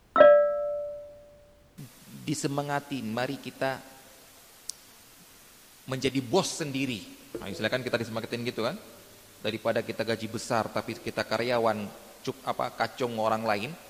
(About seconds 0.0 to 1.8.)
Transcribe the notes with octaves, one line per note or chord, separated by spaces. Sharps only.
D5 F5 E6